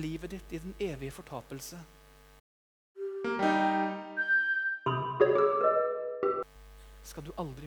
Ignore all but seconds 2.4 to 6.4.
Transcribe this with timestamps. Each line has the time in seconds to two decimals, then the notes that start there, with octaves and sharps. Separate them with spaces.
2.97 G4
3.24 A#3
3.39 G3 D#4 G5
4.17 G6
4.86 C3 B5 C6 D#6
5.20 F#4 G#4 C#5
5.35 G#4 D6 E6
5.61 B4 D#5
6.23 G4 B4